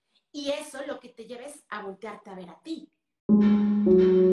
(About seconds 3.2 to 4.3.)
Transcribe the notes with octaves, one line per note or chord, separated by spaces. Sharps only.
G#3
F#3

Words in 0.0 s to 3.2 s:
Y eso lo que te lleves a voltearte a ver a ti.